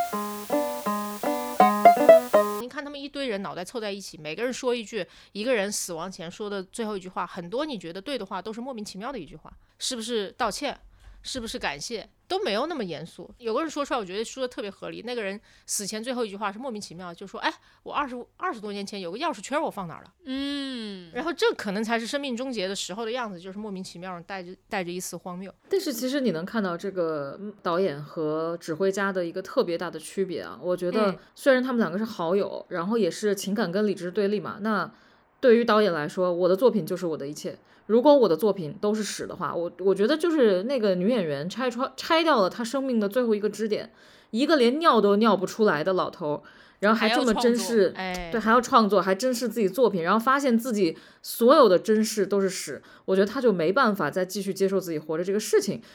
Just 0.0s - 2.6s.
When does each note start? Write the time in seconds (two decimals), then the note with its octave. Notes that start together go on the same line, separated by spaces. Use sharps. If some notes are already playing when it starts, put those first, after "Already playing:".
Already playing: F5
0.13 G#3
0.50 B3 D4
0.86 G#3
1.23 B3 D4
1.60 G#3 F#5
1.85 F5
1.96 B3 D4
2.09 E5
2.33 G#3 D#5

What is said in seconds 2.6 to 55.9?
你看他们一堆人脑袋凑在一起，每个人说一句，一个人死亡前说的最后一句话，很多你觉得对的话都是莫名其妙的一句话，是不是道歉？是不是感谢都没有那么严肃。有个人说出来，我觉得说的特别合理。那个人死前最后一句话是莫名其妙，就说：“哎，我二十二十多年前有个钥匙圈，我放哪儿了？”嗯，然后这可能才是生命终结的时候的样子，就是莫名其妙，带着带着一丝荒谬。但是其实你能看到这个嗯导演和指挥家的一个特别大的区别啊。我觉得嗯虽然他们两个是好友，然后也是情感跟理智对立嘛，那对于导演来说，我的作品就是我的一切。如果我的作品都是屎的话，我我觉得就是那个女演员拆穿拆掉了她生命的最后一个支点，一个连尿都尿不出来的老头，然后还这么珍视，哎，对，还要创作，还珍视自己作品，然后发现自己所有的珍视都是屎，我觉得他就没办法再继续接受自己活着这个事情。